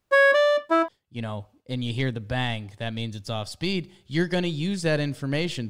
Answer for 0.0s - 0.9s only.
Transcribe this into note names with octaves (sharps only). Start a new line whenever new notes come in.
C#5
D5
E4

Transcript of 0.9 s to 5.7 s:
you know, and you hear the bang, that means it's off speed. You're going to use that information.